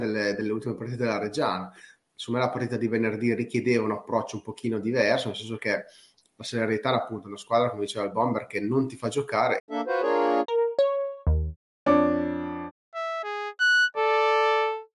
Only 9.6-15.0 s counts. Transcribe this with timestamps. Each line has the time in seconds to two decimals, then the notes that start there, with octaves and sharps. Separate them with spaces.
9.71 A#3 D4 A4 E5
9.87 F4 F#4 B4 C5
10.02 A#3 D4 F4 G#4 A#4 C#5
10.48 A#4
10.79 C#5
11.27 D#2
11.86 F2 D4 C#5 D6
12.95 E5
13.24 G#4
13.60 F#6
13.97 A4 D5